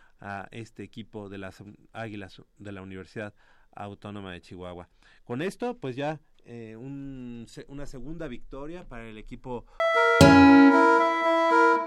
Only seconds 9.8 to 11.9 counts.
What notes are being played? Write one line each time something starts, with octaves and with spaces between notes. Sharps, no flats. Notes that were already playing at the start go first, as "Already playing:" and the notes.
Already playing: E5
A#4
C#4 E4
A#4
E4
E5
E4
A#4